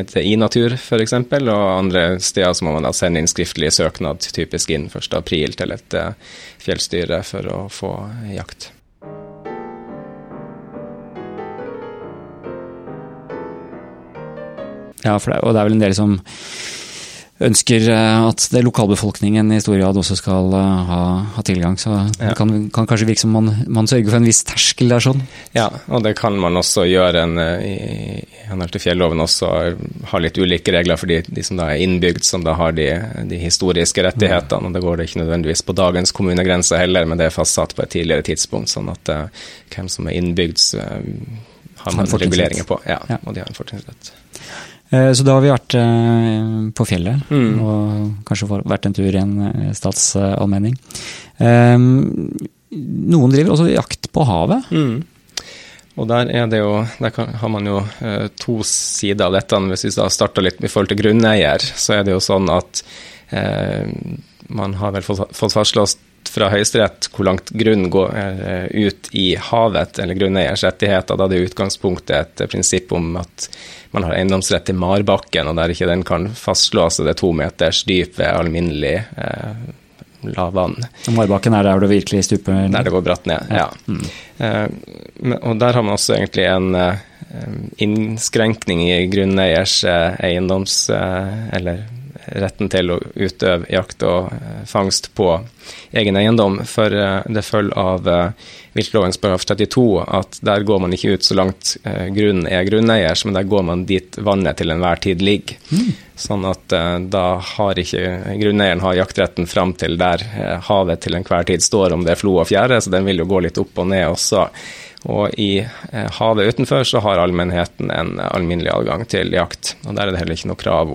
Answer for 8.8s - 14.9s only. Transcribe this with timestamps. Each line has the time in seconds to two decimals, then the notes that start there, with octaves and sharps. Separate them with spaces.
9.02 G2 D#3 G#3
9.45 A#2 F3 G#3 B3 G4 A4
9.87 D#2 D3 G3 C4
10.31 C#2 C3 D#3 G3 A#3
10.73 D#2 D3 G3 B3
11.15 G#2 E3 G#3 B3 F#4 G#4
11.38 G4 A4
11.58 B2 G#3 C#4 B4
11.66 A#4
11.74 A4
11.82 G#4 A#4
12.01 F#2 D3 F3 G#3
12.44 F2 C3 F3 A3 C4 A#4 C5
12.87 C3 D#3 G#3 B3
13.29 E2 C3 F3 G#3 C#4 A4 B4
13.72 C2 B2 F#3
14.15 D#2 D#3 G3 A#4 C5
14.36 C5 D5
14.57 C#2 B2 G#3 C#4 C#5 D#5